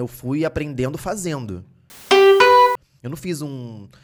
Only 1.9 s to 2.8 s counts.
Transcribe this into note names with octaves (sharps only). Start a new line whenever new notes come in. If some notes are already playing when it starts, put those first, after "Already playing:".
G4
B4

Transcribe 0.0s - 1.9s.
Eu fui aprendendo fazendo.